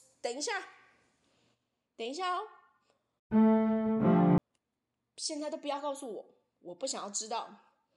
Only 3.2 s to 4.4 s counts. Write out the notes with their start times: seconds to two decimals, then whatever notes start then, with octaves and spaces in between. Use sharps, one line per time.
3.32 A3
3.99 D3 F3 G3 A3